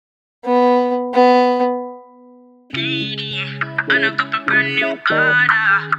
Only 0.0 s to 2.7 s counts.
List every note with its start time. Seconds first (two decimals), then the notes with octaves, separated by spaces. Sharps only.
0.45 B3
1.14 B3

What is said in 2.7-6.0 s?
Prada. And a couple brand new order.